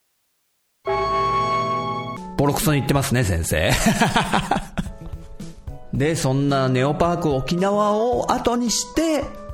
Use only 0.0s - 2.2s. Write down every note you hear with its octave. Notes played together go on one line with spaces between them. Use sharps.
A1 B2 G4 E5 G#5 C#6